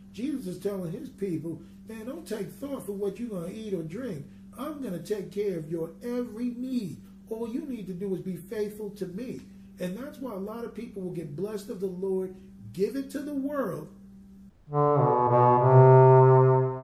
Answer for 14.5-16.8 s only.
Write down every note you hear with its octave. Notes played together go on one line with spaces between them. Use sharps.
D3
B2
B2
C3